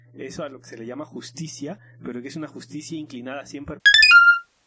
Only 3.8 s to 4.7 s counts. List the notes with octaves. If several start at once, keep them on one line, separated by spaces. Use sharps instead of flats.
G#6
A6
D#7
F6